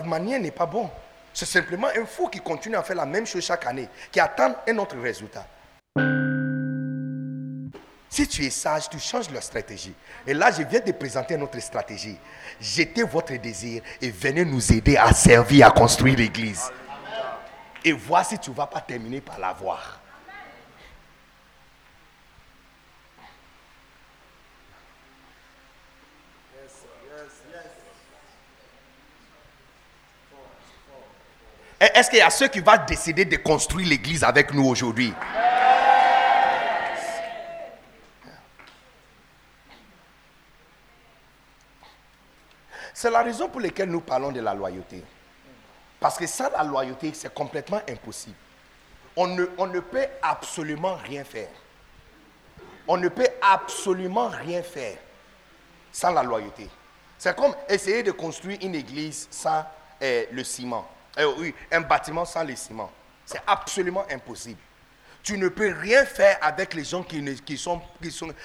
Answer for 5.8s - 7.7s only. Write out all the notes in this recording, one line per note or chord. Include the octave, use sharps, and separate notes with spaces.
D3 C4 F#6 G6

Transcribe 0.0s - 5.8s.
manière n'est pas bonne. C'est simplement un fou qui continue à faire la même chose chaque année, qui attend un autre résultat.